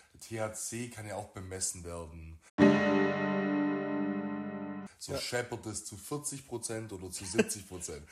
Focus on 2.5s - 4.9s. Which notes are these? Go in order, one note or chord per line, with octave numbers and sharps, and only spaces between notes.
G2 D3 G3 G#3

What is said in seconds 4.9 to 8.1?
So Ja. scheppert es zu 40% oder zu 70%.